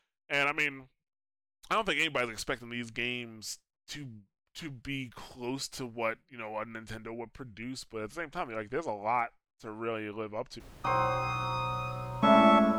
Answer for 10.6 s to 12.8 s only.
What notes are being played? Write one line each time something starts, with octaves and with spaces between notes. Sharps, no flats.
B1 F#3 C5 G5 D#6
G#3 A3 C#4 D4 E4 E5 C#6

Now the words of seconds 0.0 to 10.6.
And I mean, I don't think anybody's expecting these games to to be close to what you know a Nintendo would produce, but at the same time, like there's a lot to really live up to.